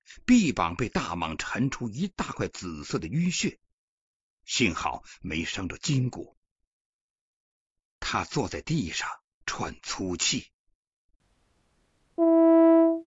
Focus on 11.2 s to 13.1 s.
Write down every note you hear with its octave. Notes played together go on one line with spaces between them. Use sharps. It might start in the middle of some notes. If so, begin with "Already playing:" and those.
E4